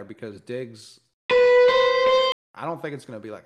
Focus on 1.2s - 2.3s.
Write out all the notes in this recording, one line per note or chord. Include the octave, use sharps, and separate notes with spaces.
B4
C5
C5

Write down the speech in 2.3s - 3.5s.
I don't think it's going to be like